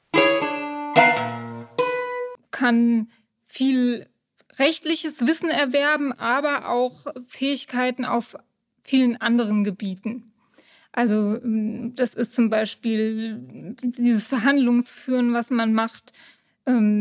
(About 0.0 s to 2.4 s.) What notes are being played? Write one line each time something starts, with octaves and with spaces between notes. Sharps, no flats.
E4 G#4 C#5
D4
B3 B4 E5 F5 A#5
A#2
B4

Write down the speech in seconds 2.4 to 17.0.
kann viel rechtliches Wissen erwerben, aber auch Fähigkeiten auf vielen anderen Gebieten. Also das ist zum Beispiel dieses Verhandlungsführen, was man macht.